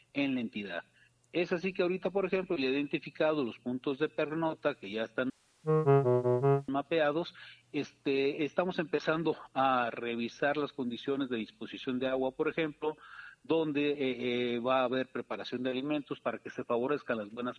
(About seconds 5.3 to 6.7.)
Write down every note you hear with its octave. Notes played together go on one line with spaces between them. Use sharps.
D#3
C#3
B2
B2
C#3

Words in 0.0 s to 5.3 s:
en la entidad. Es así que ahorita, por ejemplo, ya identificado los puntos de pernota que ya están